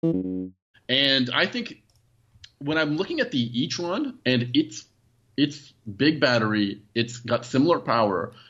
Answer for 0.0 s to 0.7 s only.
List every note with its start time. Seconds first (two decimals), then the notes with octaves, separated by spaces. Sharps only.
0.03 E3
0.13 F#2
0.23 F#2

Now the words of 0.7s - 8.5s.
and I think when I'm looking at the e-tron and its its big battery, it's got similar power.